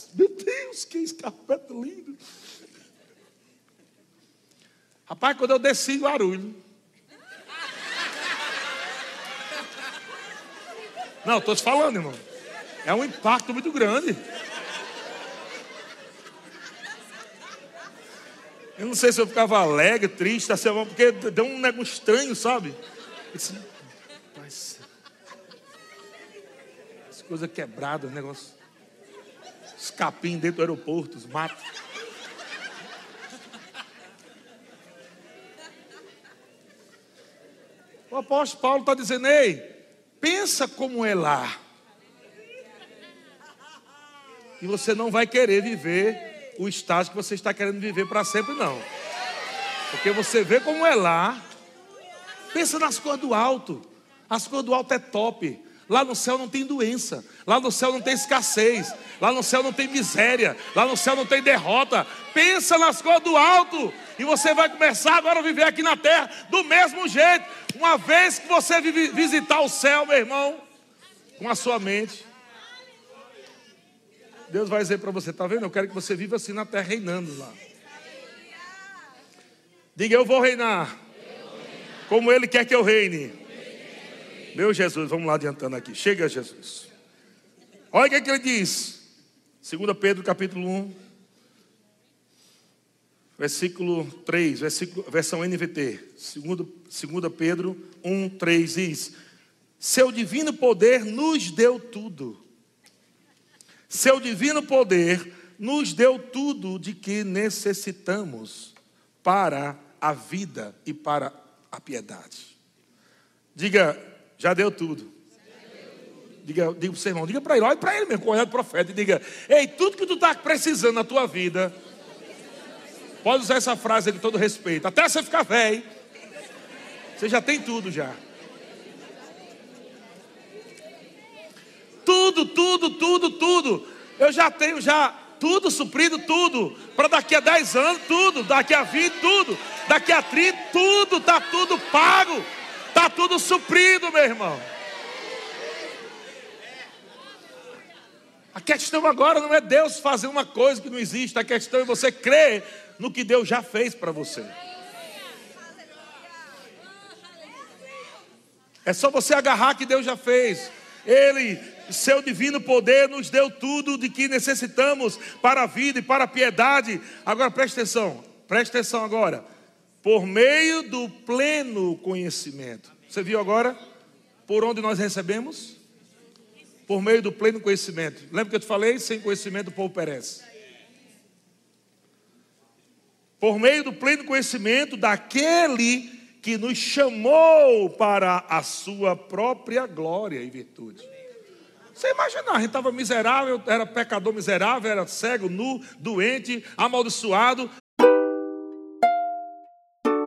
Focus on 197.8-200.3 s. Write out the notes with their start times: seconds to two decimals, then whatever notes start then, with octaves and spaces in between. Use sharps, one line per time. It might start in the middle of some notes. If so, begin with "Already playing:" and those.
197.99 D#4 G4 B4 B5
199.03 F5
200.05 D4 F#4 A4